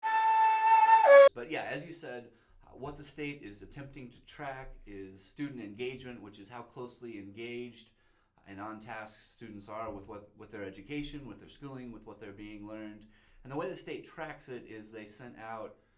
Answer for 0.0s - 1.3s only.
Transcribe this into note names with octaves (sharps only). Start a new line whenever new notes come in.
A5
C#5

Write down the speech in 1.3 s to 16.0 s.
But yeah, as you said, what the state is attempting to track is student engagement, which is how closely engaged and on task students are with what with their education, with their schooling, with what they're being learned. And the way the state tracks it is they sent out